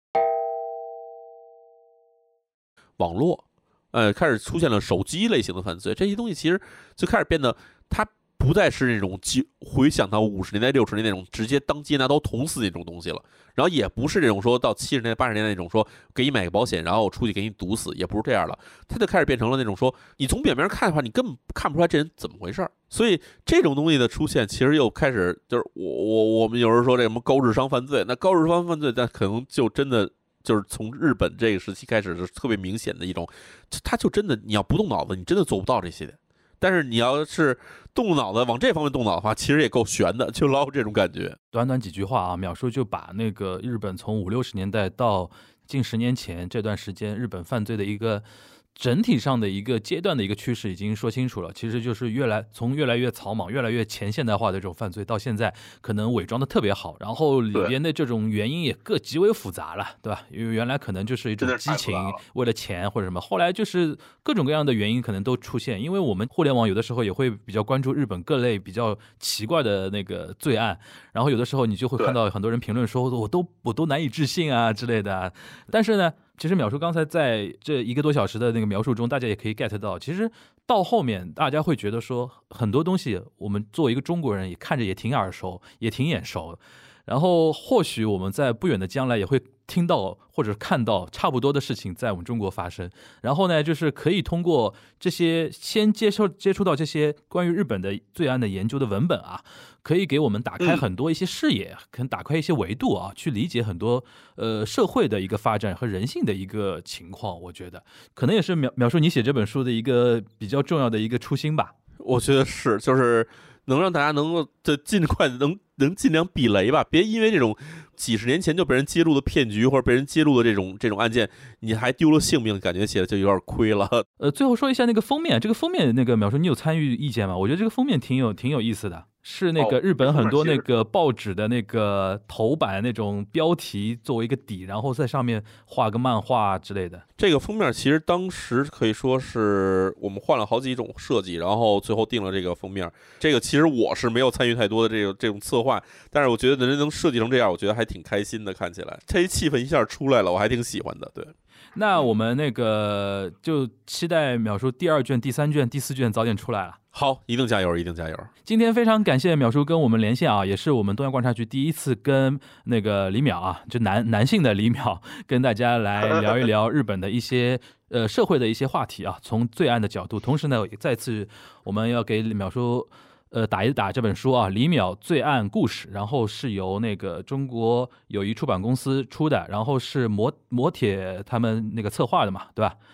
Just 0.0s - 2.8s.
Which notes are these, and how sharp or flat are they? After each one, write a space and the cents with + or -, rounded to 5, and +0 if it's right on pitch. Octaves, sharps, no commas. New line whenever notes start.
A#4 +15 E5 +0 G5 +0